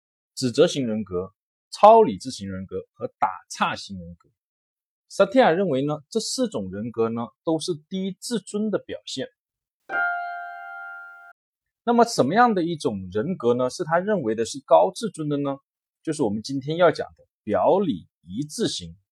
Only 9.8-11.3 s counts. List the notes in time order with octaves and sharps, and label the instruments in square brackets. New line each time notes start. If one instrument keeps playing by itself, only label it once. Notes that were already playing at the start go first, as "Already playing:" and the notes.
[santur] F5 G5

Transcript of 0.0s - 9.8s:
指责型人格、超理智型人格和打岔型人格。萨提亚认为呢，这四种人格呢都是低自尊的表现。